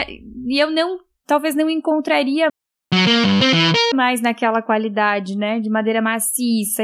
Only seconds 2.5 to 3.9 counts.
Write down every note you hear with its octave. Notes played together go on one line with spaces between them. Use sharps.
F#3
A#3
G2
C4
E3
A#4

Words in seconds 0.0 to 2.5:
a- e eu não, talvez não encontraria